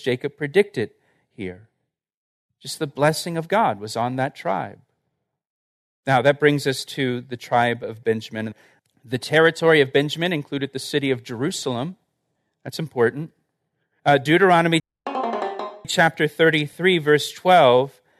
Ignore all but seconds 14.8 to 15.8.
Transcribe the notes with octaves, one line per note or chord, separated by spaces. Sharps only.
C#4
C4
A#3
G#3
G3
G#3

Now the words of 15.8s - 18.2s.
chapter 33, verse 12,